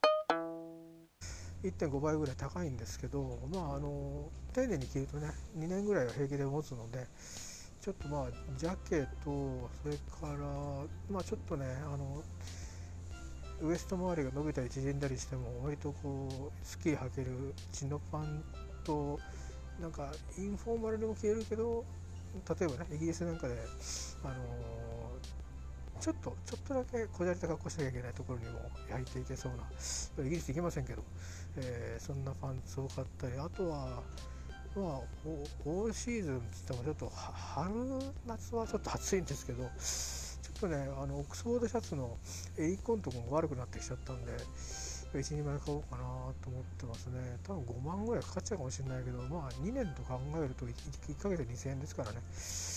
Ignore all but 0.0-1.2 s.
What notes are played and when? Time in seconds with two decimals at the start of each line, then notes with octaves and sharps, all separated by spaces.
0.04 D#5
0.30 E3